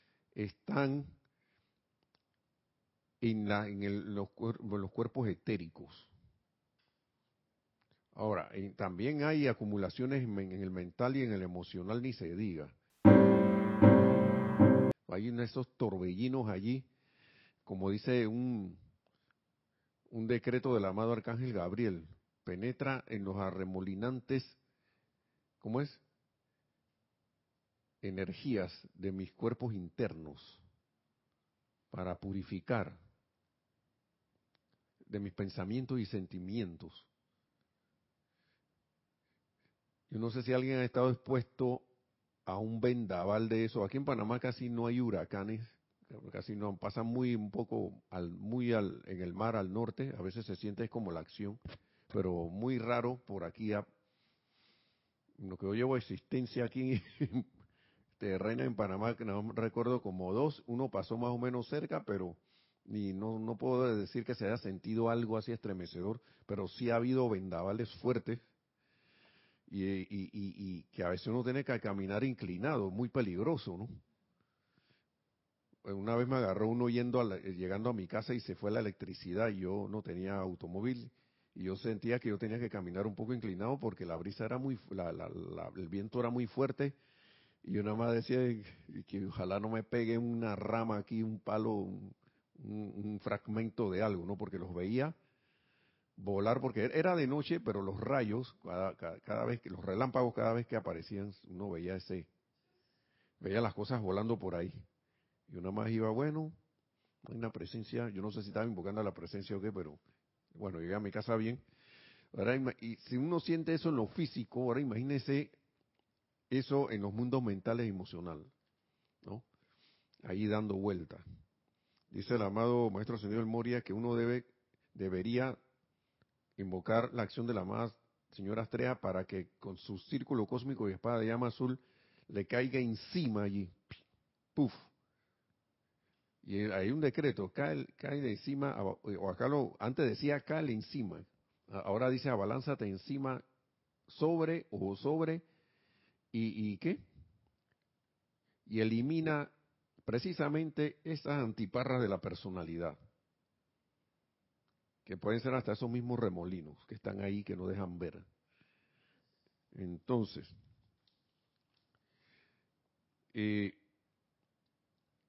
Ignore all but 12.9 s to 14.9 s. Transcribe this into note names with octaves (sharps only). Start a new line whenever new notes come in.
A2 G3 C4
A2 G3 C4
A2 G3 C4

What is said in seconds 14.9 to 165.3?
Hay esos torbellinos allí, como dice un, un decreto del amado Arcángel Gabriel, penetra en los arremolinantes, ¿cómo es? Energías de mis cuerpos internos para purificar de mis pensamientos y sentimientos yo no sé si alguien ha estado expuesto a un vendaval de eso. Aquí en Panamá casi no hay huracanes, casi no pasan muy un poco al, muy al, en el mar al norte. A veces se siente como la acción, pero muy raro por aquí. A, lo que yo llevo existencia aquí terrena en Panamá, que no recuerdo como dos. Uno pasó más o menos cerca, pero ni no, no puedo decir que se haya sentido algo así estremecedor, pero sí ha habido vendavales fuertes y, y, y, que a veces uno tiene que caminar inclinado, muy peligroso, ¿no? Una vez me agarró uno yendo llegando a mi casa y se fue la electricidad y yo no tenía automóvil y yo sentía que yo tenía que caminar un poco inclinado porque la brisa era muy, la, la, el viento era muy fuerte y yo nada más decía que ojalá no me pegue una rama aquí, un palo, un, un fragmento de algo, ¿no? Porque los veía volar porque era de noche, pero los rayos, cada, vez que, los relámpagos cada vez que aparecían, uno veía ese, veía las cosas volando por ahí. Y una más iba, bueno, hay una presencia, yo no sé si estaba invocando a la presencia o qué, pero bueno, llegué a mi casa bien. Ahora, y si uno siente eso en lo físico, ahora imagínese eso en los mundos mentales y emocionales, ¿no? Ahí dando vuelta. Dice el amado Maestro Señor Moria que uno debe, debería invocar la acción de la amada señora Astrea para que con su círculo cósmico y espada de llama azul le caiga encima allí. Puf. Y hay un decreto, cae, cae de encima, o acá lo, antes decía cae encima, ahora dice abalánzate encima, sobre o sobre, y, qué? Y elimina precisamente esas antiparras de la personalidad pueden ser hasta esos mismos remolinos que están ahí que no dejan ver. Entonces, eh,